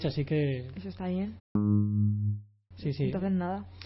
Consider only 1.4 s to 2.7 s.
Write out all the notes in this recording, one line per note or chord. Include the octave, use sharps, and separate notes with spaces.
G#2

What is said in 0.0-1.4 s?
Age, así que... Eso está bien.